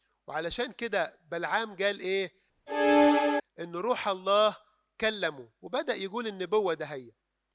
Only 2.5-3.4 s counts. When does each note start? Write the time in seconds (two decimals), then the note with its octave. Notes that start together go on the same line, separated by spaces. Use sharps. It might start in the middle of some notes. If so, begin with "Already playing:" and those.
2.72 D4 G#4 A4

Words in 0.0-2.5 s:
وعلشان كده بلعام قال إيه؟